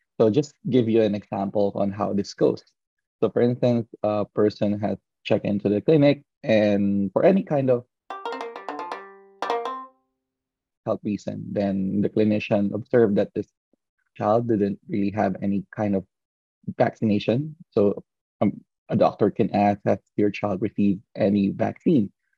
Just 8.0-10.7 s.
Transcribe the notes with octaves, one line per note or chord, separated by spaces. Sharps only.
G4
A#4
C4
A#3
G3
D3
F3
G3
G3
A#3
C4